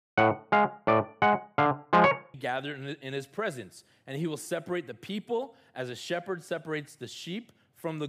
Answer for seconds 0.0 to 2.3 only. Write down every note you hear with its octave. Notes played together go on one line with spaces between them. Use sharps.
A2 F#5
G#3 F5
A2 D5
G#3 F#5
D3 F5
F3 G#3
C#5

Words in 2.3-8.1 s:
gathered in his presence, and he will separate the people as a shepherd separates the sheep from the